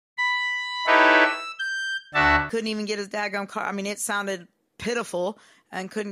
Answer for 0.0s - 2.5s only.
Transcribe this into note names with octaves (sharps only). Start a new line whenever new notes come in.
B5
D#4 E4 G4 A4 B4 C#5
E6
G6
D2 D4 F#4 E5 A5